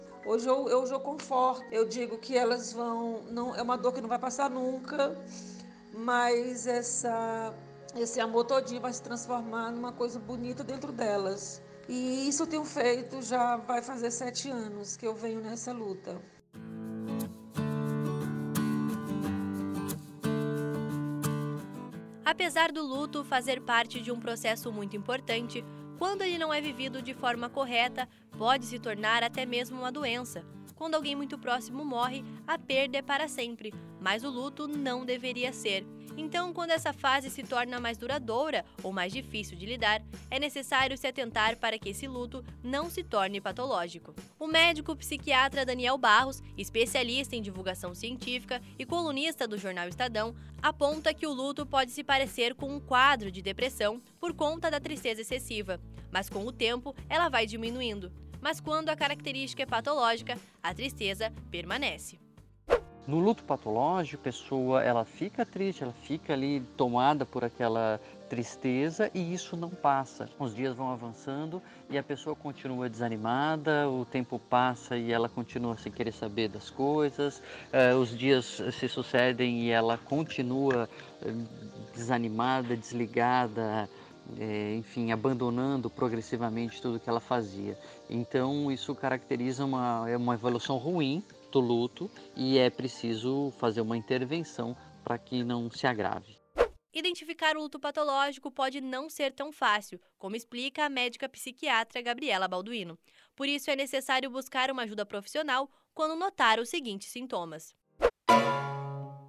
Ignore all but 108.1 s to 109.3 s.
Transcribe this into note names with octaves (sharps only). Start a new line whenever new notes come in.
C#3 C#5 D5 F5 B5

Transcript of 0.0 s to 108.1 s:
Hoje eu, eu, eu conforto, eu digo que elas vão, não é uma dor que não vai passar nunca, mas essa, esse amor todinho vai se transformar numa coisa bonita dentro delas. E isso eu tenho feito já vai fazer sete anos que eu venho nessa luta. Apesar do luto fazer parte de um processo muito importante, quando ele não é vivido de forma correta, pode se tornar até mesmo uma doença. Quando alguém muito próximo morre, a perda é para sempre, mas o luto não deveria ser. Então, quando essa fase se torna mais duradoura ou mais difícil de lidar, é necessário se atentar para que esse luto não se torne patológico. O médico psiquiatra Daniel Barros, especialista em divulgação científica e colunista do jornal Estadão, aponta que o luto pode se parecer com um quadro de depressão por conta da tristeza excessiva, mas com o tempo ela vai diminuindo mas quando a característica é patológica, a tristeza permanece. No luto patológico, a pessoa ela fica triste, ela fica ali tomada por aquela tristeza e isso não passa. Os dias vão avançando e a pessoa continua desanimada, o tempo passa e ela continua sem querer saber das coisas, uh, os dias se sucedem e ela continua uh, desanimada, desligada, é, enfim, abandonando progressivamente tudo que ela fazia. Então, isso caracteriza uma, é uma evolução ruim do luto e é preciso fazer uma intervenção para que não se agrave. Identificar o luto patológico pode não ser tão fácil, como explica a médica psiquiatra Gabriela Balduino. Por isso, é necessário buscar uma ajuda profissional quando notar os seguintes sintomas.